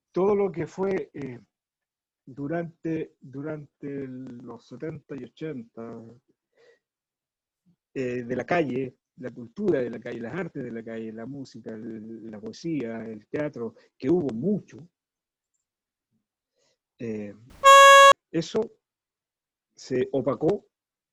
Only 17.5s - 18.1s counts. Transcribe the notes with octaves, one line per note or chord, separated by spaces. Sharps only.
C#5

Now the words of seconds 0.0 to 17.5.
Todo lo que fue eh, durante, durante los 70 y 80 eh, de la calle, la cultura de la calle, las artes de la calle, la música, la poesía, el teatro, que hubo mucho, eh,